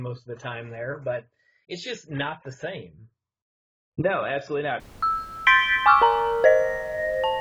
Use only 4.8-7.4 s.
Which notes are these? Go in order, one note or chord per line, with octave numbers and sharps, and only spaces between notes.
E6
C6 G6 A6 B6 D7 G7
G#5 C#6 D6 E6 F6
A#4 A#5
C5 D#5 A#6
A5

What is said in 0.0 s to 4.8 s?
most of the time there. But it's just not the same. No, absolutely not.